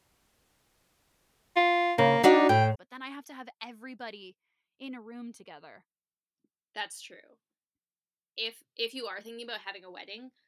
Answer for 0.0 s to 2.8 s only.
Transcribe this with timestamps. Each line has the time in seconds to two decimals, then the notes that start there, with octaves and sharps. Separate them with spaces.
1.56 F4
1.98 C#3 A#3
2.23 D4 D#4 F#4 D5
2.49 A2 G5